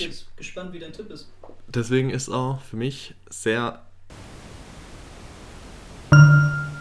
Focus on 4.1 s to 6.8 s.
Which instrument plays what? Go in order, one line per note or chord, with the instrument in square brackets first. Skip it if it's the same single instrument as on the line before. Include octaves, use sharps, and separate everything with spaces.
[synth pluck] D3 F6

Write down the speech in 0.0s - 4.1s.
bin ich jetzt gespannt, wie dein Tipp ist. Deswegen ist auch für mich sehr